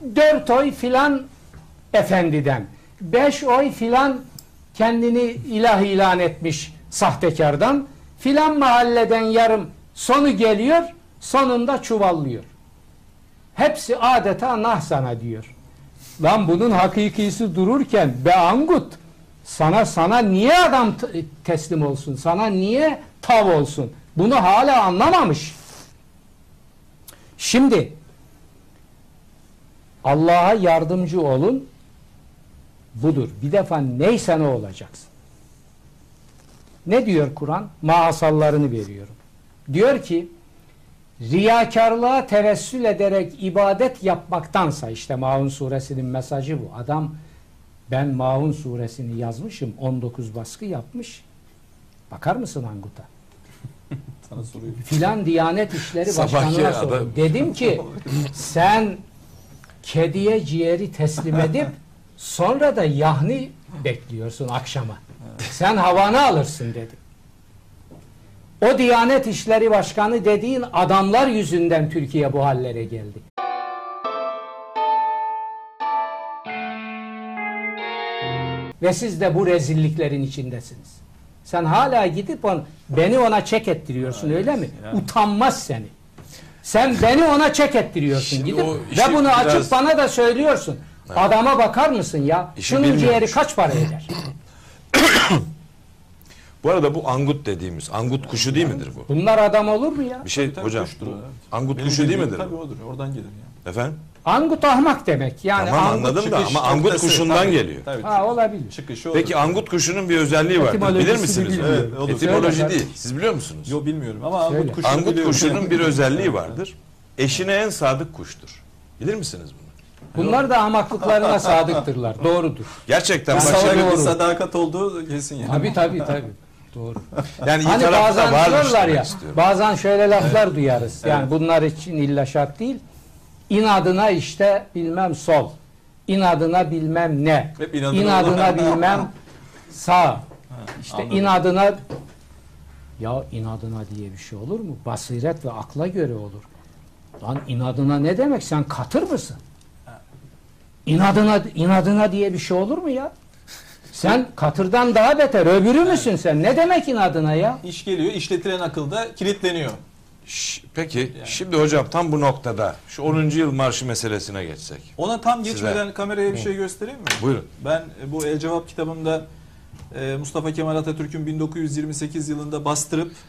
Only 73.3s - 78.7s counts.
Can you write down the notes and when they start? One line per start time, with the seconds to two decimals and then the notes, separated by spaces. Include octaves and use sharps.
73.37 F4 F#4 D5 G5
74.04 A4 C5 E5 D6
74.76 A4 D#5
75.80 E4 D5 A5
76.46 A3 F#5 F#6 C7
77.37 G#4
77.79 F#4 A#4 F5
78.21 F1 F4